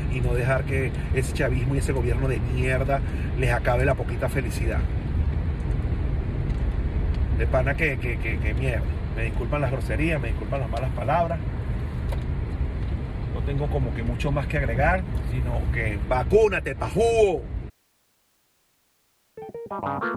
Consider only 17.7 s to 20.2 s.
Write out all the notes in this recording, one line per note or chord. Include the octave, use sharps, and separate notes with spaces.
A4 G5
A#4
G3 D#5 G#5
G2 C#3
A3 A#3 F4 B4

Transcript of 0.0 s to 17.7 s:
y no dejar que ese chavismo y ese gobierno de mierda les acabe la poquita felicidad. De pana que, que, que, que mierda. Me disculpan las groserías, me disculpan las malas palabras. No tengo como que mucho más que agregar, sino que vacúnate, pajúo,